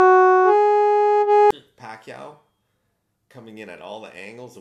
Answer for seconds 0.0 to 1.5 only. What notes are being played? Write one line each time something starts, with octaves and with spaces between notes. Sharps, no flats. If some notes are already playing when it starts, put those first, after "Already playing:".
Already playing: F#4
G#4
G#4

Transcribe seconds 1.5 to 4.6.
Pacquiao coming in at all the angles the